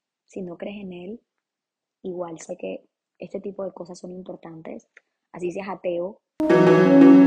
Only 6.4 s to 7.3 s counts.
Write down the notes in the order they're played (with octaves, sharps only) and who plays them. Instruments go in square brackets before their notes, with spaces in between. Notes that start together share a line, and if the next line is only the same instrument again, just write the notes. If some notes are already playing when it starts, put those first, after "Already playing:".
Already playing: [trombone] D#4
[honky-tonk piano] E3 F#3
E3 F#3
[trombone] C#4
[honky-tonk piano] E3 F#3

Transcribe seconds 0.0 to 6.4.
si no crees en Él, igual sé que este tipo de cosas son importantes. Así seas ateo,